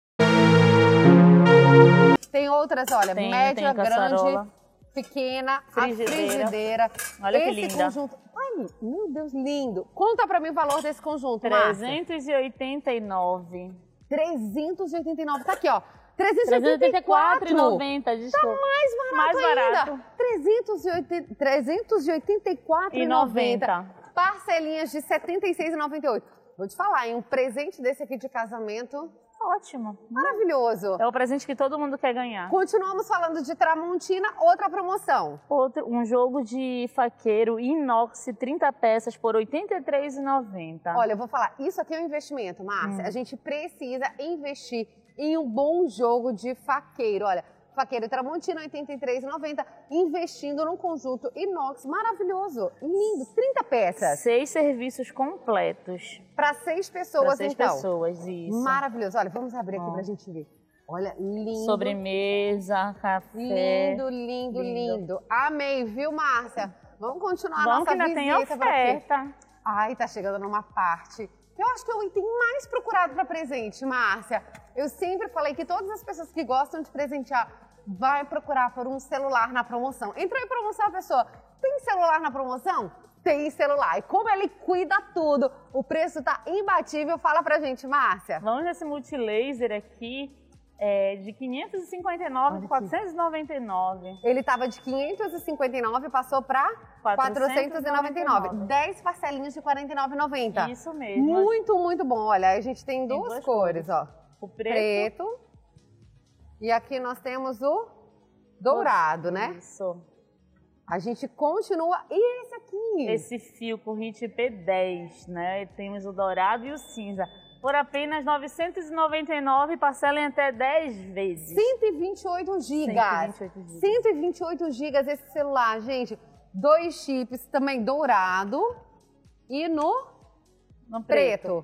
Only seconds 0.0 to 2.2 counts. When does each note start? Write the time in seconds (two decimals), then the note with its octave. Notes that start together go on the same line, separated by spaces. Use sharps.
0.19 A2 E3 A#4
1.04 C#3 F3
1.45 A#4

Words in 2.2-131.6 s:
Tem outras, olha, Tem- média, tem grande, pequena, Frigideira. a frigideira. Olha que Esse linda. conjunto. Ai, meu Deus, lindo. Conta pra mim o valor desse conjunto, Márcia. 389. 389. Tá aqui, ó. 384. 384,90, desculpa. Mais barato Mais barato. ainda. 380 384,90. Parcelinhas de R$ 76,98. Vou te falar, hein? Um presente desse aqui de casamento Ótimo. maravilhoso. É o presente que todo mundo quer ganhar. Continuamos falando de Tramontina, outra promoção. Outro, um jogo de faqueiro inox, 30 peças por R$ 83,90. Olha, eu vou falar, isso aqui é um investimento, Márcia. A gente precisa investir em um bom jogo de faqueiro. Olha, faqueiro Tramontina, R$ 83,90, investindo num conjunto inox maravilhoso, lindo, 30 peças. Seis serviços completos. Para seis Para pessoas, seis então. pessoas, isso. Maravilhoso. Olha, vamos abrir aqui Ó. pra gente ver. Olha, lindo. Sobremesa, café. Lindo, lindo, lindo, Lindo. Amei, viu, Márcia? Vamos continuar a Vamos nossa que ainda tem visita aqui. oferta. Ai, tá chegando numa parte. Eu acho que é o item mais procurado para presente, Márcia. Eu sempre falei que todas as pessoas que gostam de presentear vai procurar por um celular na promoção. Entrou em promoção a pessoa, tem celular na promoção? tem celular. E como ele cuida tudo, o preço tá imbatível. Fala pra gente, Márcia. Vamos nesse multilaser aqui. É, de 559 para 499. Ele estava de 559 passou para 499. 10 parcelinhas de 49,90. Isso mesmo. Muito, muito bom. Olha, a gente tem, tem duas, duas cores, cores, ó. O preto. preto. E aqui nós temos o dourado, né? Isso. A gente continua. E esse aqui? Esse fio com HIT P10, né? Temos o dourado e o cinza. Por apenas 999, parcela em até 10 vezes. 128 gigas. 128 gigas. 128 gigas esse celular, gente. Dois chips, também dourado. E no no preto.